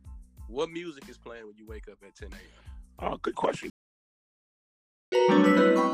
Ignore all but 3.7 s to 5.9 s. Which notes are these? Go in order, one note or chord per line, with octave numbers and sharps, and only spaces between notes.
F#4 A#4 B4 A#5
F#3 G3 A3 C4 D4 C#5
B3 B4 C#5 E6 B6
B3 C4 E4 B4 D#5
G5 B5 C#6